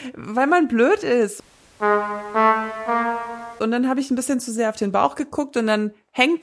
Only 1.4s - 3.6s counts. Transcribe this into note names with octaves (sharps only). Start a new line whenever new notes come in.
G#3
A3
A#3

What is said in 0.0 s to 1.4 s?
Weil man blöd ist.